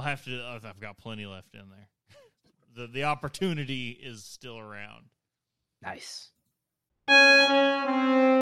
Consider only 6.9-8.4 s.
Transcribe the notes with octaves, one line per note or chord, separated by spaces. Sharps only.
C#4 G#5
C#4
C4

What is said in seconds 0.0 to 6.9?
have to. I've I've got plenty left in there. the The opportunity is still around, Nice.